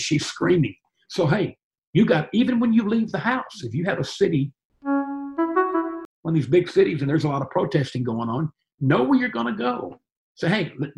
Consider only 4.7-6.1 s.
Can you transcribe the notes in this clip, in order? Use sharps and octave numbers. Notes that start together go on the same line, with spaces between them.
C#4
E4
F#4
E4